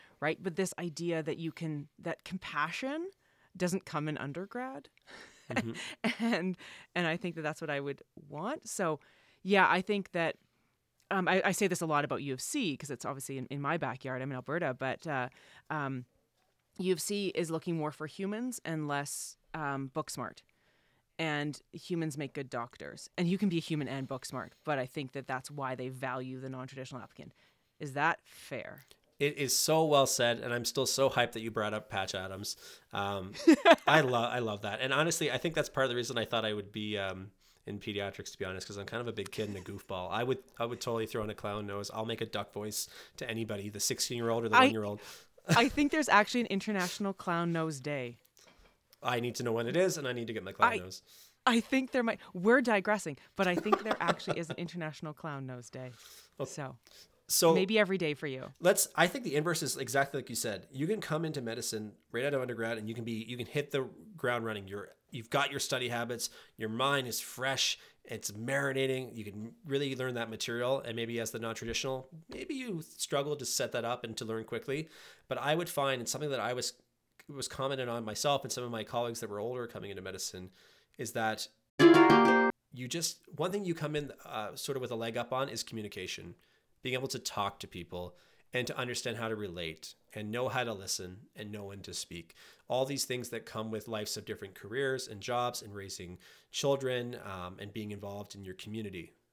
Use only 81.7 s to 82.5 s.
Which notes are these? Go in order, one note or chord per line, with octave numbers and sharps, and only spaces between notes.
E4 F4 G#4 D5
F#4 A#4 F5
A#3 G4 G5
G4 C5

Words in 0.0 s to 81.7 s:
right? But this idea that you can, that compassion doesn't come in undergrad. Mm-hmm. and, and I think that that's what I would want. So, yeah, I think that um, I, I, say this a lot about U of C because it's obviously in, in, my backyard. I'm in Alberta, but uh, um, U of C is looking more for humans and less um, book smart and humans make good doctors. And you can be a human and book smart, but I think that that's why they value the non-traditional applicant. Is that fair? It is so well said, and I'm still so hyped that you brought up Patch Adams. Um, I love, I love that, and honestly, I think that's part of the reason I thought I would be um, in pediatrics, to be honest, because I'm kind of a big kid and a goofball. I would, I would totally throw in a clown nose. I'll make a duck voice to anybody, the 16 year old or the one year old. I think there's actually an International Clown Nose Day. I need to know when it is, and I need to get my clown I, nose. I think there might. We're digressing, but I think there actually is an International Clown Nose Day. Okay. So. So maybe every day for you. let's i think the inverse is exactly like you said you can come into medicine right out of undergrad and you can be you can hit the ground running you're you've got your study habits your mind is fresh it's marinating you can really learn that material and maybe as the non-traditional maybe you struggle to set that up and to learn quickly but i would find it's something that i was was commented on myself and some of my colleagues that were older coming into medicine is that